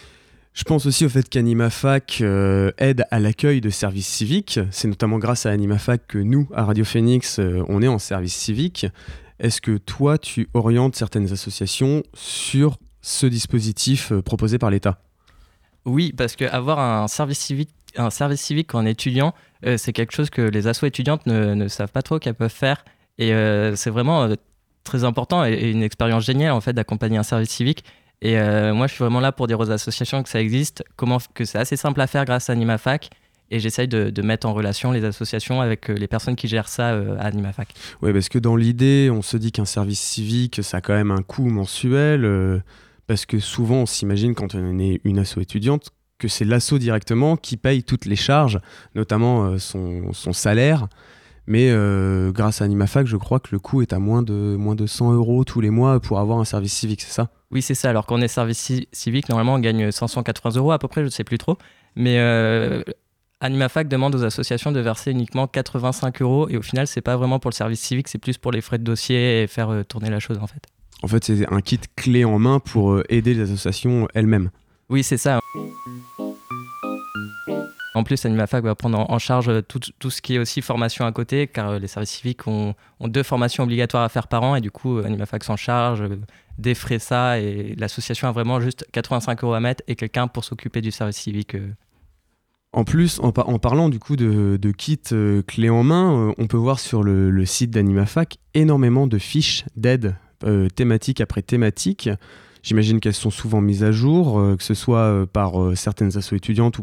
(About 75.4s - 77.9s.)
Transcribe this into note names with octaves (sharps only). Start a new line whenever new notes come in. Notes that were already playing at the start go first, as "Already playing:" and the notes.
Already playing: C#6
D#3 G#3 B3
B2
G#3 C4 D#4
B2 D6
G#3 C4 D#4 D#6
G#2 F6
D#3 G3 A#3 D4
F#6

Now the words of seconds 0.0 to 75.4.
Je pense aussi au fait qu'AnimaFac aide à l'accueil de services civiques. C'est notamment grâce à AnimaFac que nous, à Radio Phoenix, on est en service civique. Est-ce que toi, tu orientes certaines associations sur ce dispositif euh, proposé par l'État? Oui, parce qu'avoir un service civique, un service civique en étudiant, euh, c'est quelque chose que les assos étudiantes ne, savent pas trop qu'elles peuvent faire. Et euh, c'est vraiment très important et, une expérience géniale en fait d'accompagner un service civique. Et moi, je suis vraiment là pour dire aux associations que ça existe, comment que c'est assez simple à faire grâce à AnimaFac. Et j'essaye de, de mettre en relation les associations avec euh, les personnes qui gèrent ça euh, à AnimaFac. Oui, parce que dans l'idée, on se dit qu'un service civique, ça a quand même un coût mensuel, euh, parce que souvent, on s'imagine quand on est une asso étudiante que c'est l'asso directement qui paye toutes les charges, notamment son, son salaire. Mais euh, grâce à AnimaFac, je crois que le coût est à moins de, moins de 100 euros tous les mois pour avoir un service civique, c'est ça? Oui, c'est ça. Alors qu'on est service ci- civique, normalement, on gagne 580 euros à peu près, je ne sais plus trop. Mais euh, AnimaFac demande aux associations de verser uniquement 85 euros. Et au final, c'est pas vraiment pour le service civique, c'est plus pour les frais de dossier et faire euh, tourner la chose, en fait. En fait, c'est un kit clé en main pour euh, aider les associations elles-mêmes. Oui, c'est ça.